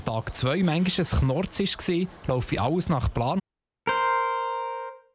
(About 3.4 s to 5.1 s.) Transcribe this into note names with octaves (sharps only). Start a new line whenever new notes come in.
A#4 C5